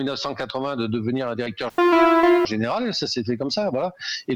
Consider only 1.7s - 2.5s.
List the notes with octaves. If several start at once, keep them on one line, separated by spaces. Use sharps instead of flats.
F4
E4
F4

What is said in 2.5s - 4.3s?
général. Ça s'est fait comme ça, voilà. Et